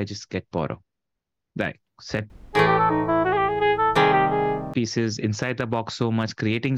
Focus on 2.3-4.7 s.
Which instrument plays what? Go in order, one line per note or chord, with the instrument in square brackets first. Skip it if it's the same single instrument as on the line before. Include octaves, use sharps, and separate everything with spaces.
[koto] A2 E3 A3 [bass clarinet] G#4
[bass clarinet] G4
A4
D#4
E4
F#4
G#4
G4
G#4
G#4
A4
[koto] C3 D#3 G3 [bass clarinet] G#4
[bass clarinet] G4
G#4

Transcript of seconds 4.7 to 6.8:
pieces inside the box so much, creating